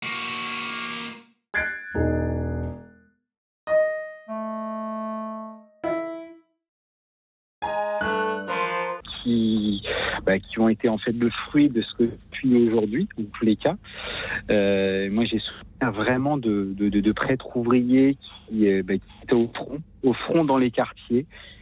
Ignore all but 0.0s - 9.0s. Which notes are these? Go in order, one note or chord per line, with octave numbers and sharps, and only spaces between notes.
A#3 F#4
F#6 G#6 A6 C7 D7
E1 D#4 G#4
D#5
A3
E4
G#3 G#5 A#5
G2 A3 F#6
F3 A#4 C5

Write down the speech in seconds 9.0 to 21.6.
qui, bah, qui ont été en fait le fruit de ce que je suis aujourd'hui, en tous les cas. Euh, moi, j'ai souvenir vraiment de, de, de, de prêtres ouvriers qui, euh, bah, qui étaient au front, au front dans les quartiers